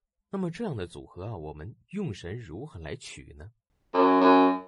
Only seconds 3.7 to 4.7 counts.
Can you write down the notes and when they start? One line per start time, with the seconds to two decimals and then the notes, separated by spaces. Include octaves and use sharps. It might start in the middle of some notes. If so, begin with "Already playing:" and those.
3.94 F#2
4.21 F#2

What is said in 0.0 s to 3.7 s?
那么这样的组合啊，我们用神如何来取呢？